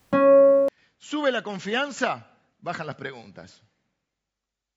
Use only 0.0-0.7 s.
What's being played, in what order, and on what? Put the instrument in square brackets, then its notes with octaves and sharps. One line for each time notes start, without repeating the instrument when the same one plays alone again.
[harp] C#4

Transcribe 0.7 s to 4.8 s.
Sube la confianza, bajan las preguntas.